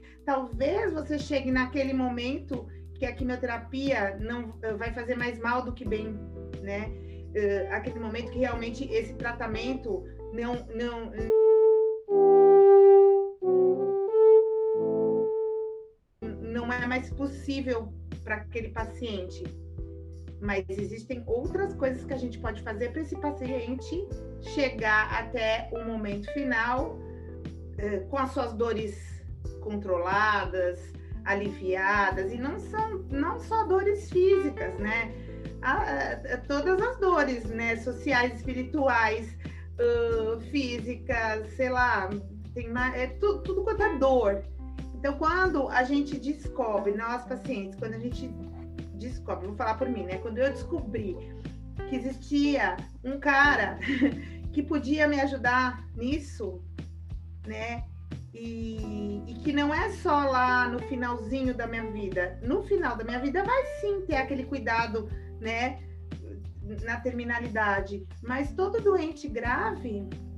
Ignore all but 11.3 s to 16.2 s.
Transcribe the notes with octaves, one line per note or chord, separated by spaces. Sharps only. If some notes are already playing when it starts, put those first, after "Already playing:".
Already playing: A4
E3 B3 D#4 G4
B2 F#3 C4 F#4
G4
A4
A4
A2 E3 A3 C4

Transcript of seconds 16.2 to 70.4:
não é mais possível para aquele paciente. Mas existem outras coisas que a gente pode fazer para esse paciente chegar até o momento final uh, com as suas dores controladas, aliviadas, e não são não só dores físicas, né? A, a, todas as dores, né? Sociais, espirituais, uh, físicas, sei lá, tem é tudo, tudo quanto é dor. Então, quando a gente descobre, nós pacientes, quando a gente descobre, vou falar por mim, né? Quando eu descobri que existia um cara que podia me ajudar nisso, né? E, e, que não é só lá no finalzinho da minha vida. No final da minha vida vai sim ter aquele cuidado, né? Na terminalidade. Mas todo doente grave